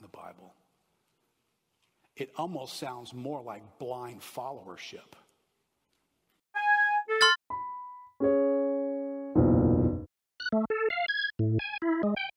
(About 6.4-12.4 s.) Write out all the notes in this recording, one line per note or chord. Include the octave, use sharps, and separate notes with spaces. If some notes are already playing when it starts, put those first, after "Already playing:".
G#5
A4
C6 F6 A6
B5
C#4 G#4 C#5
F#1 B1 E2 A#2 F#3 C5
F#6
A3
A4
F5
G#6
A2
G#5
E4
G#3
G5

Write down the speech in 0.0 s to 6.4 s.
the Bible. It almost sounds more like blind followership.